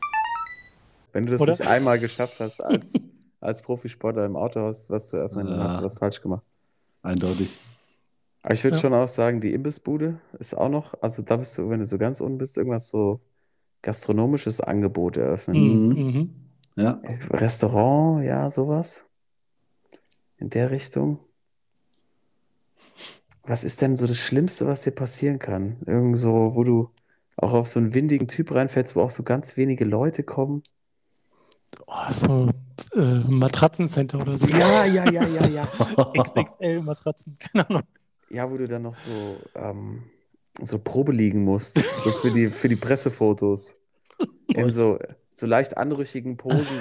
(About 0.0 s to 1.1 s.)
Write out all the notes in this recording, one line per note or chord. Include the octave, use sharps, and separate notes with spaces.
D6
A5
A#5
E6
B6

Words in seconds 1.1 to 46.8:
Wenn du das Oder? nicht einmal geschafft hast, als, als Profisportler im Autohaus was zu öffnen, dann Ja. hast du was falsch gemacht. Eindeutig. Aber ich würde Ja. schon auch sagen, die Imbissbude ist auch noch, also da bist du, wenn du so ganz unten bist, irgendwas so gastronomisches Angebot eröffnen. Mhm. Mhm. Mhm. Ja. Restaurant, ja, sowas. In der Richtung. Was ist denn so das Schlimmste, was dir passieren kann? Irgend so, wo du auch auf so einen windigen Typ reinfällst, wo auch so ganz wenige Leute kommen. Oh, so äh, Matratzencenter oder so. Ja, ja, ja, ja, ja. XXL Matratzen. Keine Ahnung. Ja, wo du dann noch so, ähm, so Probe liegen musst, so für die, für die Pressefotos. In so, so leicht anrüchigen Posen.